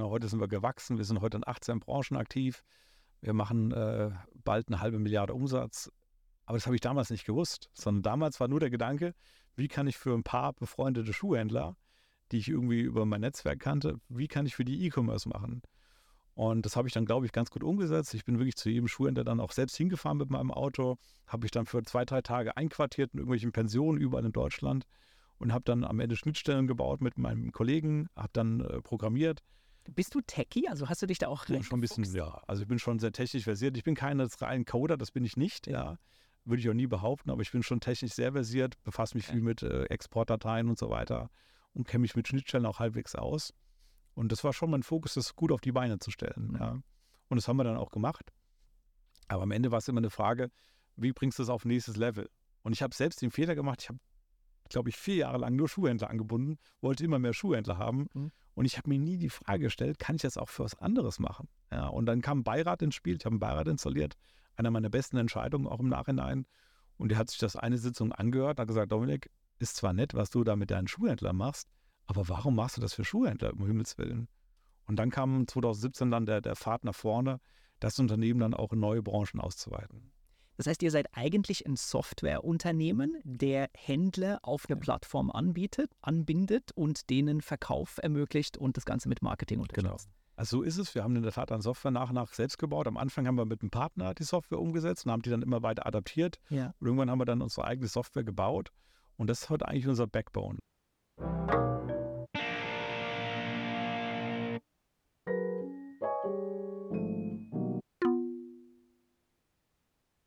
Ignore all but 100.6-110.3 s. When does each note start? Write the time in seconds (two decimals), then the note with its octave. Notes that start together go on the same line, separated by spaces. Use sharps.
101.18 C2 E3 G3
101.48 B2 D#3 G#3 C#5 F5 D6
101.88 E4 D5
102.35 A#3 D4
105.26 F#3 G#4 A#4 B4 A#6
105.61 C#4
106.01 B4 C#5 D#5 G#5 C#6
106.24 G3 G4 G#4 C#5
106.90 G#1 F3 A3 D#7
107.52 B2 D#3 F#3 G3 A#3
108.02 B3 F4